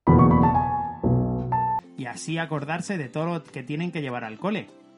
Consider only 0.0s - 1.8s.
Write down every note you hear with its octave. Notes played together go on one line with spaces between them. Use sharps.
F#1 E2 B2 B5
C#6
B5
A5
G#5
B1 B2
A5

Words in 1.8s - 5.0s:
y así acordarse de todo lo que tienen que llevar al cole.